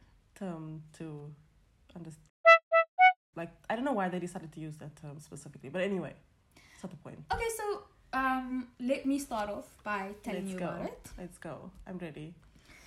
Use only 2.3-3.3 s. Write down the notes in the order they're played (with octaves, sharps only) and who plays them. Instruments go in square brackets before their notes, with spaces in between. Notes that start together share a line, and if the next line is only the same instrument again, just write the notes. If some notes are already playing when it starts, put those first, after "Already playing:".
[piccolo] E5
E5
F#5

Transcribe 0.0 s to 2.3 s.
term to understand.